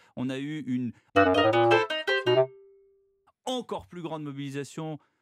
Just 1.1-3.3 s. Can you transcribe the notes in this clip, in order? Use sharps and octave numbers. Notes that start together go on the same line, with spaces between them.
G2 F#4
F#2
G2 A#4 D#5
A2
A#2 B3
E4 A4 C5
D#4
G4 C5
B2 D#4
C3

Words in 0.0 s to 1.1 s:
On a eu une